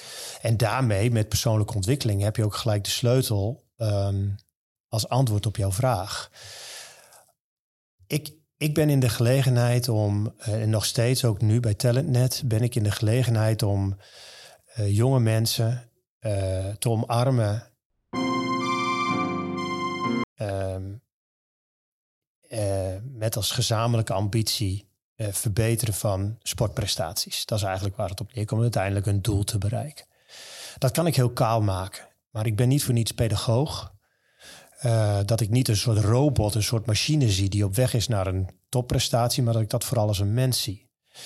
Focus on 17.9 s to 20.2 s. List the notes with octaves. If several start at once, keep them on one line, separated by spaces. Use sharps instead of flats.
C2 A#2 F3 C4 C6
D6
G2 D3 F3 C4
C6
C3 A#3 F4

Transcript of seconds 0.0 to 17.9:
En daarmee, met persoonlijke ontwikkeling, heb je ook gelijk de sleutel um, als antwoord op jouw vraag. Ik, ik ben in de gelegenheid om, eh, en nog steeds ook nu bij TalentNet, ben ik in de gelegenheid om uh, jonge mensen uh, te omarmen.